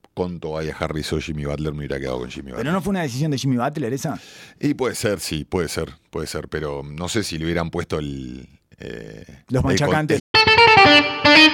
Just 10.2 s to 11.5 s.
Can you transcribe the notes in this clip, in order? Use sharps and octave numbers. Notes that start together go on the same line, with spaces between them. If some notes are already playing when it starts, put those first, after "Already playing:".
A4
A4
A#4
A4
G4
D4
D4
D#4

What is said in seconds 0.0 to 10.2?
con Tobias Harris o Jimmy Butler, me hubiera quedado con Jimmy Butler. Pero no fue una decisión de Jimmy Butler esa. Y puede ser, sí, puede ser, puede ser, pero no sé si le hubieran puesto el, eh, Los manchacantes.